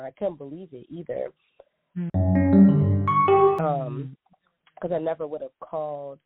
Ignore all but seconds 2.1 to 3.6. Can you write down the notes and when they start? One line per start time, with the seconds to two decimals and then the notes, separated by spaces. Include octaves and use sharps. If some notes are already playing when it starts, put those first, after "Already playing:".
2.14 F#2
2.35 C#4
2.53 G3
2.69 D3
2.81 G2
3.08 C#6
3.28 G4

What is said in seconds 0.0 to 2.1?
I couldn't believe it either, Mm-hmm.